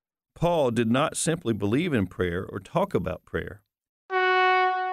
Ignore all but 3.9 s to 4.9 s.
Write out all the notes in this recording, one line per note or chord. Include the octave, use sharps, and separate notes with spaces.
F#4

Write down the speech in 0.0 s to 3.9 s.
Paul did not simply believe in prayer or talk about prayer.